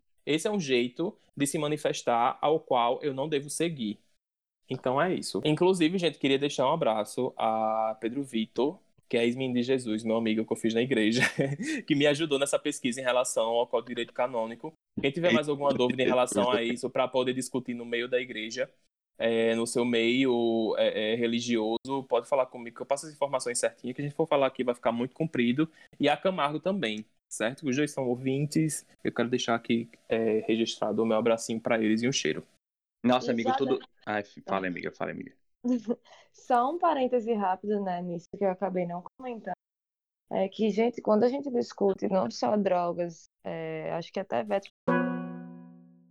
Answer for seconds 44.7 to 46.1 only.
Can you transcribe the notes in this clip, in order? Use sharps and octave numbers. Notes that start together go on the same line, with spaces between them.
F3 B3 B4 C#5